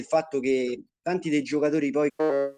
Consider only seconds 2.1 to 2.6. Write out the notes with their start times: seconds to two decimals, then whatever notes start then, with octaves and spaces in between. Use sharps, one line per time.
2.19 D#3
2.30 C#3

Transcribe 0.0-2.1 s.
il fatto che tanti dei giocatori poi